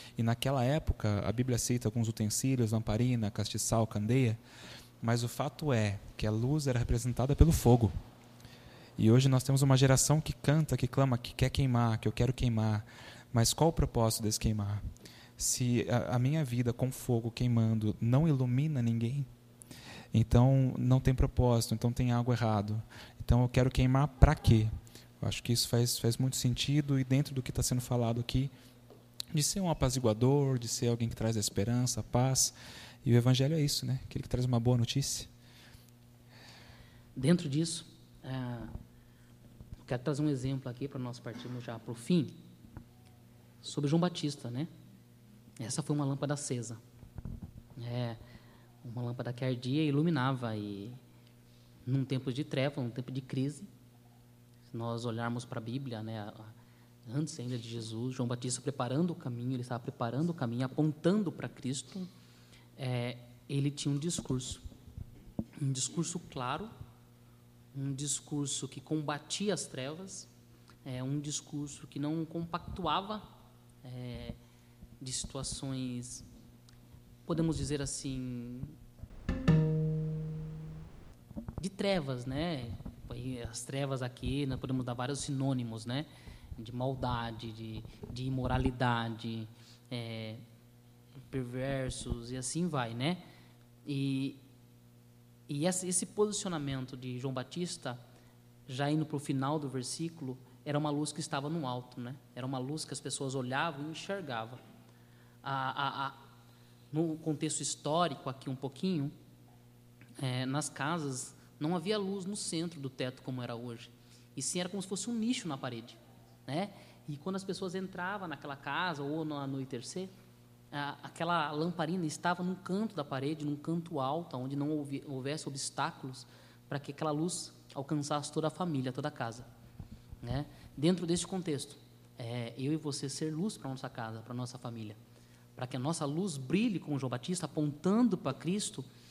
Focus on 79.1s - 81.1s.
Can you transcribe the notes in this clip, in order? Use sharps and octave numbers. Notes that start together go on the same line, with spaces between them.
C4
D#3